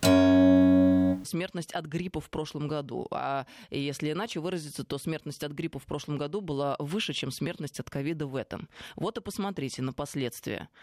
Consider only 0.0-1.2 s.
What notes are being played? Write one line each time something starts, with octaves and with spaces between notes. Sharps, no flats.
F#2 C#4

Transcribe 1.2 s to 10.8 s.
смертность от гриппа в прошлом году. А если иначе выразиться, то смертность от гриппа в прошлом году была выше, чем смертность от ковида в этом. Вот и посмотрите на последствия.